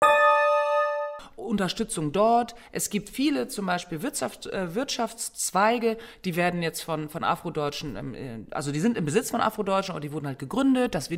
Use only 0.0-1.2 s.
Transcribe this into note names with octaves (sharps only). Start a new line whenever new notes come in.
D5 A5 D#6 A6